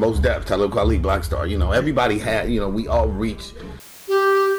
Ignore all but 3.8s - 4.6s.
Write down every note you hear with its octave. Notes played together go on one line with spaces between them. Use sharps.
G4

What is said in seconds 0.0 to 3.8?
Mos Def, Talib Kweli, Black Star. You know, everybody had, you know, we all reach,